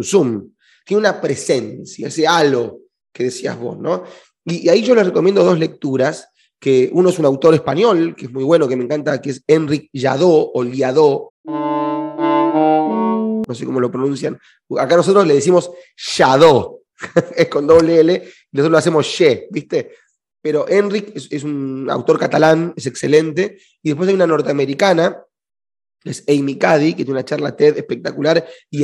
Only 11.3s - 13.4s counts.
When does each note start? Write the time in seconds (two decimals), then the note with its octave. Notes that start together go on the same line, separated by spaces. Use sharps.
11.47 D3 D#4
12.18 D3 E4
12.52 D#3 D#4
12.87 F#3 A3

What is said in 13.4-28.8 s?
no sé cómo lo pronuncian. Acá nosotros le decimos Jadot, es con doble L, y nosotros lo hacemos She, ¿viste? Pero Enric es, un autor catalán, es excelente, y después hay una norteamericana, es Amy Cady, que tiene una charla TED espectacular, y,